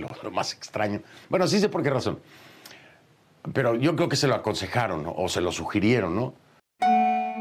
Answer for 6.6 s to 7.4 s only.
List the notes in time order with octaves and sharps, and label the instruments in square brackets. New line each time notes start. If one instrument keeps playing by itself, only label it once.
[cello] A3 [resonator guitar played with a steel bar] F#5